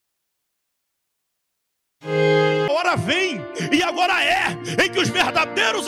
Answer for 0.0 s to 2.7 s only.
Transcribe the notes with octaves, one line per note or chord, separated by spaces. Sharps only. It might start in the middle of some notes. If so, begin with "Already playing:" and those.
D#3 G#4 C5